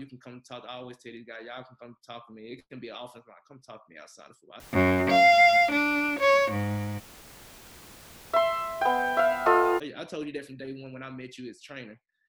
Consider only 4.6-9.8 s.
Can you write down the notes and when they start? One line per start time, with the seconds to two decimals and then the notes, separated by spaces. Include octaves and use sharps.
4.73 F#2
5.10 F5
5.72 D4
6.20 C#5
6.52 G#2
8.33 E5 C6
8.81 B3 G5
9.17 E5 F5
9.46 F4 A4 D#5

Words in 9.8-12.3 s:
I, I told you that from day one when I met you as trainer.